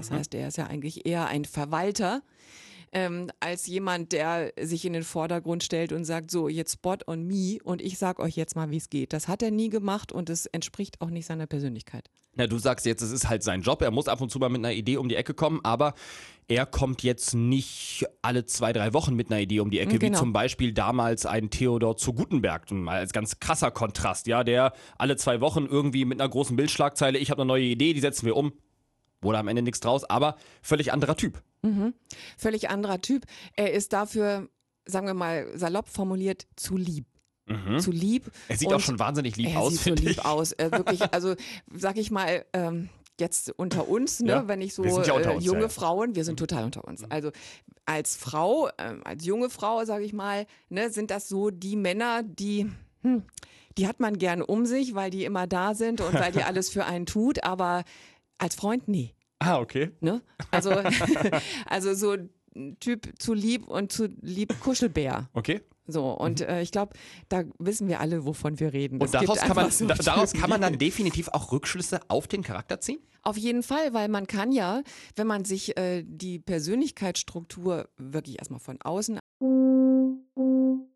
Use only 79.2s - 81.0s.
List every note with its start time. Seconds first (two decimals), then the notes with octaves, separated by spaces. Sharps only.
79.42 C4
80.38 C4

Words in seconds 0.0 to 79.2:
Das mhm. heißt, er ist ja eigentlich eher ein Verwalter ähm, als jemand, der sich in den Vordergrund stellt und sagt, so, jetzt spot on me und ich sag euch jetzt mal, wie es geht. Das hat er nie gemacht und es entspricht auch nicht seiner Persönlichkeit. Na, du sagst jetzt, es ist halt sein Job. Er muss ab und zu mal mit einer Idee um die Ecke kommen, aber er kommt jetzt nicht alle zwei, drei Wochen mit einer Idee um die Ecke, genau. wie zum Beispiel damals ein Theodor zu Gutenberg, mal als ganz krasser Kontrast, ja, der alle zwei Wochen irgendwie mit einer großen Bildschlagzeile, ich habe eine neue Idee, die setzen wir um, wurde am Ende nichts draus, aber völlig anderer Typ. Mhm. Völlig anderer Typ. Er ist dafür, sagen wir mal, salopp formuliert, zu lieb. Mhm. Zu lieb. Er sieht auch schon wahnsinnig lieb er aus. Er sieht so lieb ich. aus. Äh, wirklich, also sag ich mal, ähm, jetzt unter uns, ne, ja, wenn ich so ja äh, uns, junge ja. Frauen, wir sind total unter uns. Also als Frau, äh, als junge Frau, sage ich mal, ne, sind das so die Männer, die hm, die hat man gern um sich, weil die immer da sind und weil die alles für einen tut, aber als Freund nee. Ah, okay. Ne? Also, also so Typ zu lieb und zu lieb Kuschelbär. Okay. So, und mhm. äh, ich glaube, da wissen wir alle, wovon wir reden. Und daraus kann, man, so daraus kann man dann definitiv auch Rückschlüsse auf den Charakter ziehen? Auf jeden Fall, weil man kann ja, wenn man sich äh, die Persönlichkeitsstruktur wirklich erstmal von außen mhm.